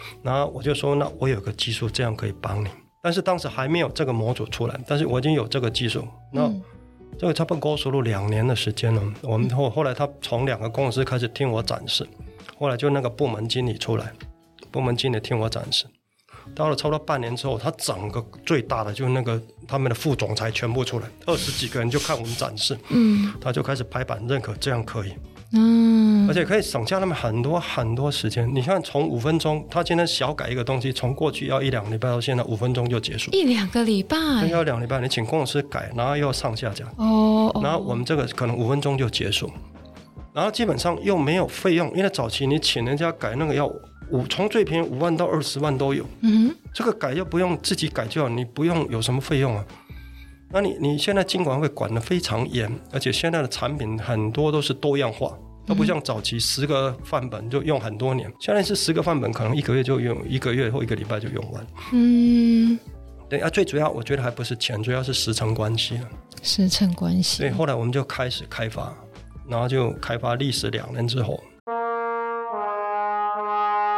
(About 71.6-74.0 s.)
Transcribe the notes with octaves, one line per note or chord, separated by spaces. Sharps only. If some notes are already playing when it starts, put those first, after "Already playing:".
A#3
G#3
G#3